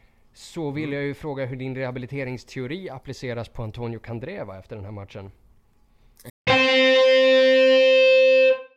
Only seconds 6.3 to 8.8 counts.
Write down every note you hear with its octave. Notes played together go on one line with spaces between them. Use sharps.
C5 G5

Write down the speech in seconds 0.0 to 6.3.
Så vill mm. jag ju fråga hur din rehabiliteringsteori appliceras på Antonio Candreva efter den här matchen.